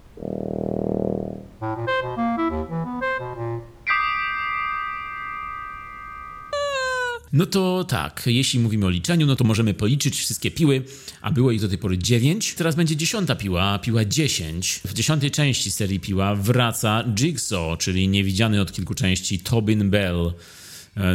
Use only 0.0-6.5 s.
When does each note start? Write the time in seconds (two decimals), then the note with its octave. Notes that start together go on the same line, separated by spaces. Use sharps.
0.17 D#1
1.61 A2
1.76 A#2
1.87 C5
2.02 B2
2.17 A#3
2.38 E4
2.50 D#2
2.69 E3
2.85 B3
3.01 C5
3.20 B2
3.35 A#2
3.87 D6 D#6 G6 B6 C7 D7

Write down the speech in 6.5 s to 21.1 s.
No to tak, jeśli mówimy o liczeniu, no to możemy policzyć wszystkie piły, a było ich do tej pory 9. Teraz będzie dziesiąta piła, piła 10. W dziesiątej części serii piła wraca Jigsaw, czyli niewidziany od kilku części Tobin Bell